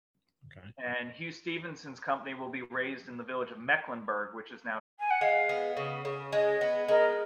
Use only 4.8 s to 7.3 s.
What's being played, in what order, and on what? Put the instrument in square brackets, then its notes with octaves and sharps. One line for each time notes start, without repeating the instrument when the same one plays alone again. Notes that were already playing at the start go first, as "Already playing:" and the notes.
[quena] G#5
F#5
[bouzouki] G#3 [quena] F5
[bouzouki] B3
C#3
C#3
[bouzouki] G#3 [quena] D#5
[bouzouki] B3
[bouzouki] G#3 [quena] A#4